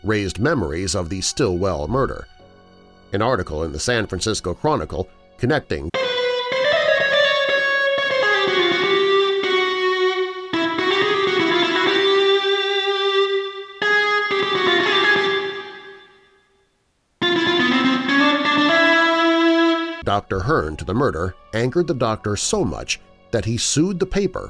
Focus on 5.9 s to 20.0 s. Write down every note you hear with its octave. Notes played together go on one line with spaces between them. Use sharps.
C5
B4
C5
D5
E5
D#5
C#5
C#5
D5
C#5
C#5
C#5
C5
G#4
G4
F#4
F4
F#4
G4
F#4
E4
F#4
G4
G#4
G4
F#4
E4
F4
E4
F#4
G4
G#4
G4
G4
F#4
F4
F#4
G#4
G4
G#4
G4
F4
E4
F4
B3
C4
C4
C#4
D4
D4
D4
E4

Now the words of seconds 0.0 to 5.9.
raised memories of the Stillwell murder. An article in the San Francisco Chronicle connecting